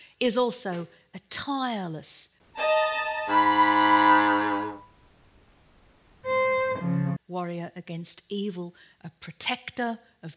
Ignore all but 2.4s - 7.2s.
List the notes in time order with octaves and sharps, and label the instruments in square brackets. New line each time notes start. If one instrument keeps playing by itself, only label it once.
[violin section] D#5 A5 A#5
[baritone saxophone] G#2 [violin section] B5
[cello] C5
C#3 F3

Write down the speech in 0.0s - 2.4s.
is also a tireless